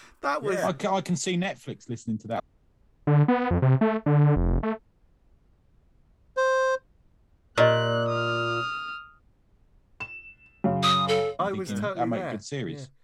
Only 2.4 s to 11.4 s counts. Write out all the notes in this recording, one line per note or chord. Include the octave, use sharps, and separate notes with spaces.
D3
B3
F2
C3
A3
D3
F1
A3
C5
A#2 G4 D#5 F#6
D#6 F6
E7
F#2 C#3
D#6
A4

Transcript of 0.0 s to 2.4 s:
That was. I, ca- I can see Netflix listening to that.